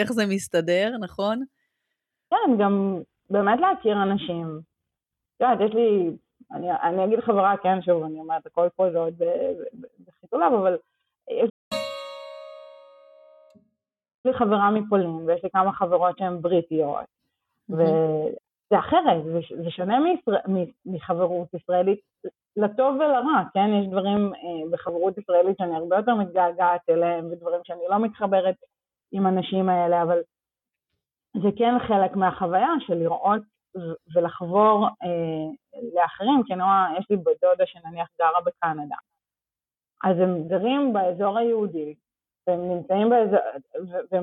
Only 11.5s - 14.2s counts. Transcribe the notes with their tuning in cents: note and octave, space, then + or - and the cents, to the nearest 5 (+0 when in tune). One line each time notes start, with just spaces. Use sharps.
D#4 +0 C#5 +0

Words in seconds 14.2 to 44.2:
לי חברה מפולין, ויש לי כמה חברות שהן בריטיות, וזה אחרת, זה, זה שונה מישראל, מחברות ישראלית, לטוב ולרע, כן? יש דברים אה, בחברות ישראלית שאני הרבה יותר מתגעגעת אליהם, ודברים שאני לא מתחברת עם הנשים האלה, אבל זה כן חלק מהחוויה של לראות ולחבור אה, לאחרים, כי נורא, יש לי בדודה שנניח גרה בקנדה. אז הם גרים באזור היהודי, והם נמצאים באזור, והם